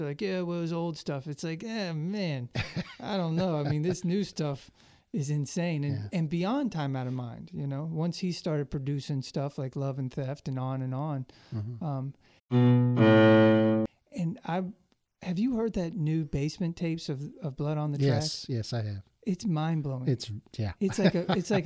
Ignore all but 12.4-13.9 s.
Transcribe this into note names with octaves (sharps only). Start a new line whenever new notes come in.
B2
A2